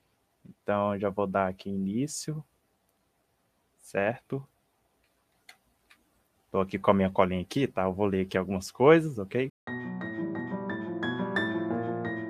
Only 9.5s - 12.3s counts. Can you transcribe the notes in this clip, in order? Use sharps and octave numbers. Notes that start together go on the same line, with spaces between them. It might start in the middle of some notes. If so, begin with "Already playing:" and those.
B2 A#6
F#3
A2 A#6
E3 G3
B2 A#6
G3
A2 A6
F3
B2 G#6
G3
A2 A6
F3
A#2
F3
A2 A#6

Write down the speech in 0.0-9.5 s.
Então, já vou dar aqui início, certo? Estou aqui com a minha colinha aqui, tá? Eu vou ler aqui algumas coisas, ok?